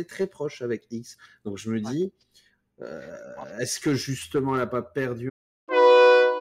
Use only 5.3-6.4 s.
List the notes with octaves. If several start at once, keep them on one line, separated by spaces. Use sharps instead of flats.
D#4 F#4 B4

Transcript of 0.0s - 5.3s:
très proches avec X. Donc je me dis, euh, est-ce que justement elle a pas perdu